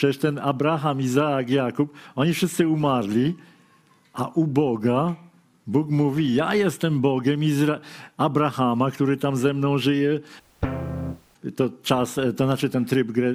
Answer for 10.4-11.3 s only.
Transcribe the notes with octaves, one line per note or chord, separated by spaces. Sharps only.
E2 C3 E3 C4